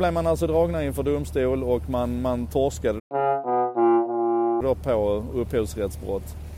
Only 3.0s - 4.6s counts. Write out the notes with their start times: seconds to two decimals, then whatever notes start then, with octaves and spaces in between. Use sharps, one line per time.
3.12 C#3
3.44 B2
3.75 A#2
4.07 A#2